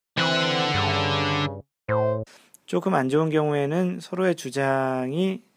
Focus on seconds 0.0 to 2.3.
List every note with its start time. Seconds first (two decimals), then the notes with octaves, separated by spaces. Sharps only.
0.18 D3 E3 C4 F#5
0.74 G2 C#3
1.89 A2 C5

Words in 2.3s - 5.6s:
조금 안 좋은 경우에는 서로의 주장이